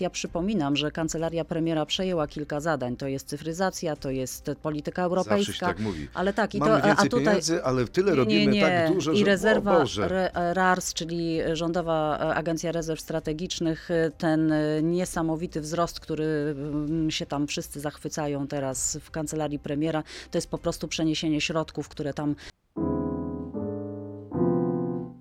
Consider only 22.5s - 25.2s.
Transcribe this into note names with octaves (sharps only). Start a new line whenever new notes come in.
E2 D3 G#3 C4 E4
G#2 G#3 D4 A4
D2 C3 F3 B3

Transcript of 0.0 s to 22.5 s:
ja przypominam, że kancelaria premiera przejęła kilka zadań. To jest cyfryzacja, to jest polityka europejska. Zawsze się tak mówi. Ale tak, i Mamy to, a tutaj pieniędzy, ale tyle nie, robimy nie, tak dużo, I że rezerwa o Boże. Re, RARS, czyli Rządowa Agencja Rezerw Strategicznych, y, ten y, niesamowity wzrost, który mm, się tam wszyscy zachwycają teraz w kancelarii premiera, to jest po prostu przeniesienie środków, które tam